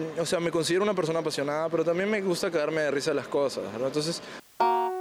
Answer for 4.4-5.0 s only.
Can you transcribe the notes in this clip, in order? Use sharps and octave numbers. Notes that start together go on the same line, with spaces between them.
A#3 F#4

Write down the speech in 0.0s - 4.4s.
o sea, me considero una persona apasionada, pero también me gusta quedarme de risa las cosas. Entonces,